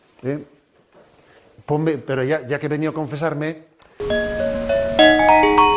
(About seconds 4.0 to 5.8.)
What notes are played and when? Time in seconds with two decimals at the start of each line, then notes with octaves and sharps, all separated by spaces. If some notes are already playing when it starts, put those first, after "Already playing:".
Already playing: G#4
4.10 A#3 D#5
4.40 C#5
4.55 A#3
4.69 C#5 E5
4.99 D#4 D#5 F#5
5.19 G#5
5.29 F#5 A#5
5.43 G#4
5.58 A#5 C#6